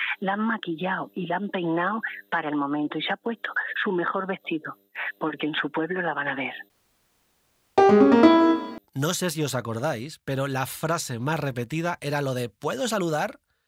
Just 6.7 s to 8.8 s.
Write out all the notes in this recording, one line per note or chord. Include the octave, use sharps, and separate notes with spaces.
G4
G#3
C#4
A#3
E4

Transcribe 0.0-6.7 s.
la han maquillado y la han peinado para el momento y se ha puesto su mejor vestido, porque en su pueblo la van a ver.